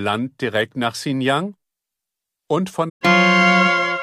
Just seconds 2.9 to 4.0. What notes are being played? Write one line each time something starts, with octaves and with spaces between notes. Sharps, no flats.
F3 F#3 C#5 F5 C6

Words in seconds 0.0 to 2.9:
Land direkt nach Xinjiang und von